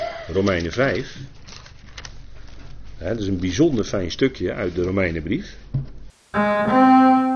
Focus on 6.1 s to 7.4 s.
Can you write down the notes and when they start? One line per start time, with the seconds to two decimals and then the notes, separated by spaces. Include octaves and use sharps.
6.34 G#3
6.68 C4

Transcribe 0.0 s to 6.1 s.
Romeinen 5. dat is een bijzonder fijn stukje uit de Romeinenbrief.